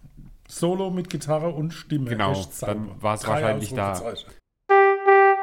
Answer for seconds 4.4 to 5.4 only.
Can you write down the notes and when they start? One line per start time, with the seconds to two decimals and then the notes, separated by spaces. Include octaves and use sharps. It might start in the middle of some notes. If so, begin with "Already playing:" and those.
4.70 G4
5.07 G4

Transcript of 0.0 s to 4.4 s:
Solo mit Gitarre und Stimme. Genau, dann war es wahrscheinlich da.